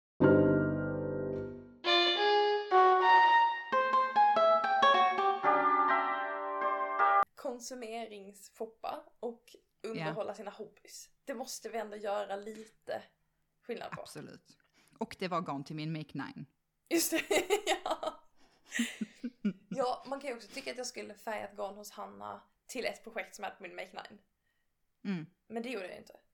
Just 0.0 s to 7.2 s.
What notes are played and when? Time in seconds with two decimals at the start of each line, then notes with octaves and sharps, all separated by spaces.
0.20 G1 D4 D#4 G4 C5 F6
1.84 F4 D5
2.17 G#4
2.72 F#4
3.03 A#5
3.72 C5
3.93 C5
4.16 G#5
4.36 E5
4.64 G5
4.82 C#5
4.94 F#4
5.18 G4
5.43 F#3 C#4 D4 G4
5.88 E5 G5 A#5 C6
6.61 C5 D5
6.99 G4 A#4 C#5 E5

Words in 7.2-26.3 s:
konsumeringsfoppa och underhålla sina hobbys. Det måste vi ändå göra lite skillnad på. Absolut. Och det var garn till min Make Nine. Just det, ja. Ja, man kan ju också tycka att jag skulle färga ett garn hos Hanna till ett projekt som är på min Make Nine. Mm. Men det gjorde jag inte.